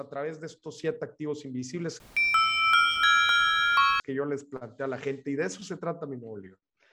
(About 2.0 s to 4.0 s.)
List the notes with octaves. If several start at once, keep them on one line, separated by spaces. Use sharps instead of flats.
D7
E6
F6
G#6
F6
C#6